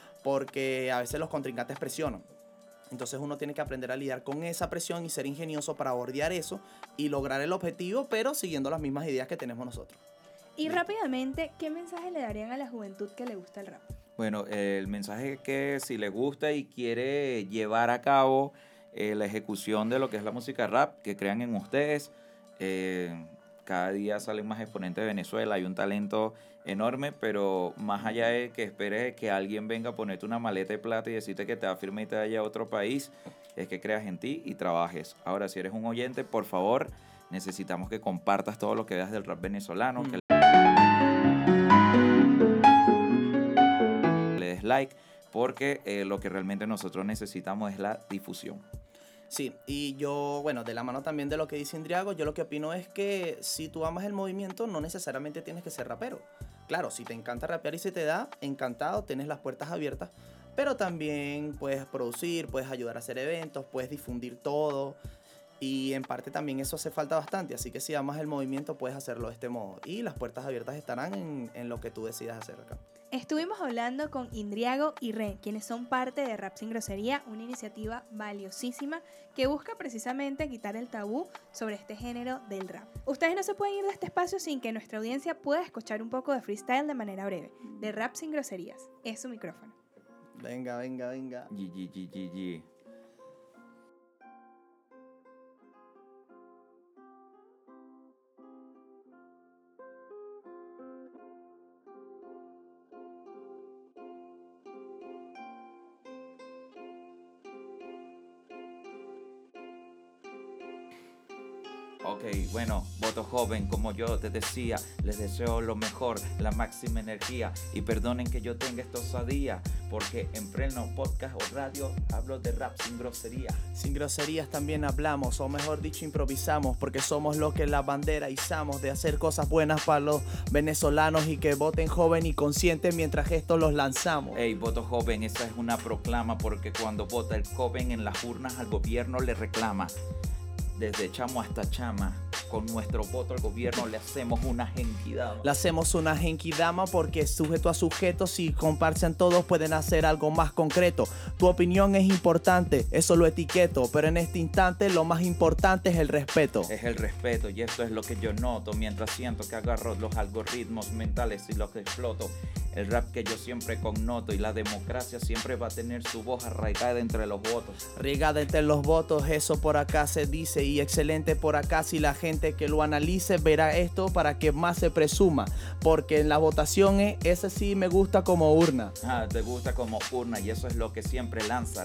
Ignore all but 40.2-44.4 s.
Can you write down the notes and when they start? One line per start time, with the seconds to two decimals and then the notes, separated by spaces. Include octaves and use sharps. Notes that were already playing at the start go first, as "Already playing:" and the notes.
40.30 D2 E5
40.42 F#5
40.53 F#3 F#5
40.65 G#5
40.77 G#2 A5
41.00 C#4
41.24 C#2
41.47 F#3
41.70 G#2 B5
41.94 B3
42.17 C#3
42.40 A3
42.64 F#2 G#5
42.87 G#3
43.10 B2
43.33 C#4
43.57 F#2 F#5
43.80 A3
44.03 E3